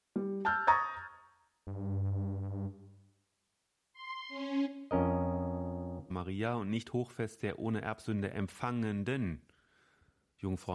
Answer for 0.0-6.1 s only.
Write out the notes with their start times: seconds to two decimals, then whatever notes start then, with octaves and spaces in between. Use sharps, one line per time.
0.16 G3
0.45 A5 E6 F6 G6
0.67 A#5 C#6 D#6 G#6 A6
1.67 G2
3.93 C6
4.29 C#4
4.91 F2 C#4 A#4 D#5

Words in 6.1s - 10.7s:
Maria und nicht Hochfest der ohne Erbsünde empfangenden Jungfrau